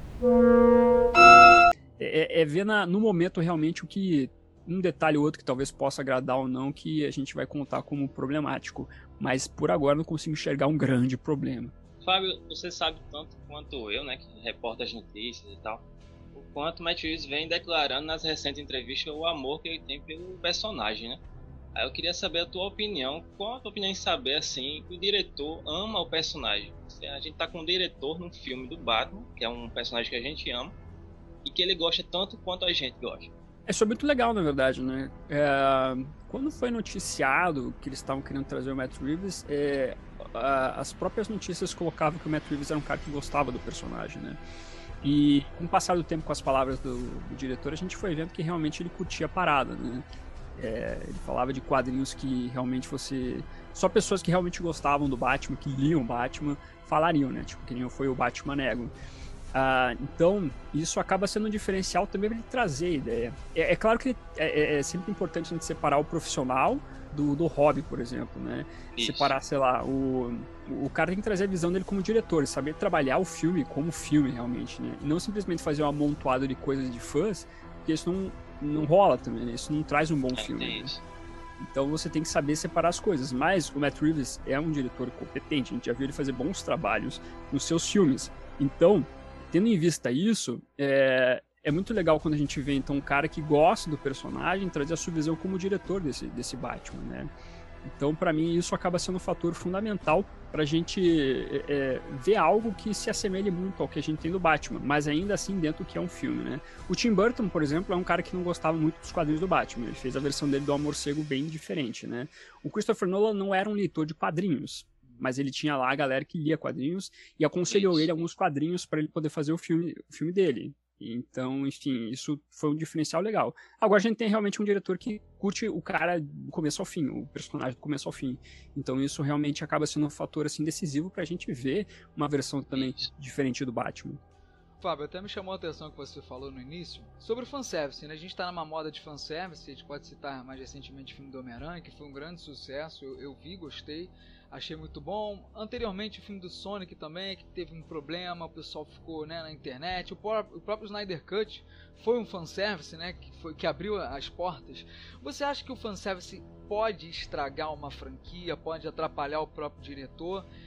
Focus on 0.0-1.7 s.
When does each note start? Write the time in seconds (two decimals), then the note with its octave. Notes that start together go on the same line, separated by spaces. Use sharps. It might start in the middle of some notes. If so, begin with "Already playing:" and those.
0.22 A#3 B4
1.16 F#2 B2 F4 B4 F5 E6